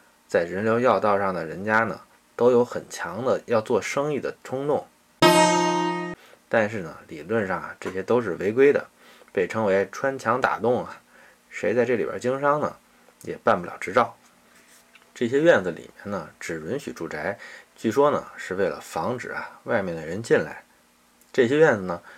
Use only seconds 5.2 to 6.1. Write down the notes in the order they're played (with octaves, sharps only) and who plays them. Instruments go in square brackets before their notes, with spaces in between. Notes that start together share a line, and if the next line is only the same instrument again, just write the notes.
[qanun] F3 [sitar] D#4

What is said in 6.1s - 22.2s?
但是呢，理论上啊，这些都是违规的，被称为穿墙打洞啊。谁在这里边经商呢，也办不了执照。这些院子里面呢，只允许住宅，据说呢是为了防止啊外面的人进来。这些院子呢，